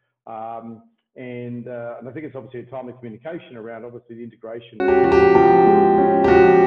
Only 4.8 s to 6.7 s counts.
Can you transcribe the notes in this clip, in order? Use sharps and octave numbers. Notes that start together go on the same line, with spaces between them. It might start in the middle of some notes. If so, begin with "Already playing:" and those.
Already playing: G#3 C#4 F#4
G4
F3 F#4
G4
F3 G4
G#3
C#4
G4
F3 F#4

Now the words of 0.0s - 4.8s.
Um, and, uh, and I think it's obviously a timely communication around obviously the integration